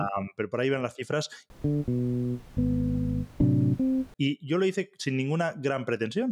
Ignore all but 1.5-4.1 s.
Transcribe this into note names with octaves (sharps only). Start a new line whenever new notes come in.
D3
B2
G#1 B3
A2 C3 F#3 D4
C4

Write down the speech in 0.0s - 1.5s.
uh, pero por ahí van las cifras.